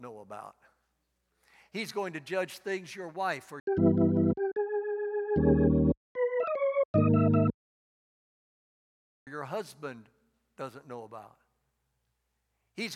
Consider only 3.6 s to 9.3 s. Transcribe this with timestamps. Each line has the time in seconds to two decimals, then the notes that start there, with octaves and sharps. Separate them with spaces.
3.67 G4
3.77 G2 E3 G3 B3 E4
3.98 E4
4.17 E4
4.37 G4
4.56 G#4
5.36 D#2 D#3 G3 A#3 C#4
6.15 B4
6.40 E5
6.47 D#5
6.55 C#5
6.94 G#2 D#3 A#3 D#5
7.14 E5
7.34 E5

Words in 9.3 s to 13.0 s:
your husband doesn't know about. He's